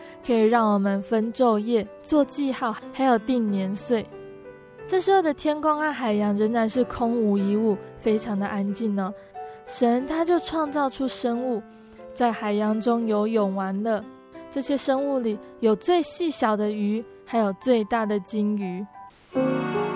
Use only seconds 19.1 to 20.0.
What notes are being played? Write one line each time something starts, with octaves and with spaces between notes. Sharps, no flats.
D#3 F#3 A#3 C4 D4 F#4
G#4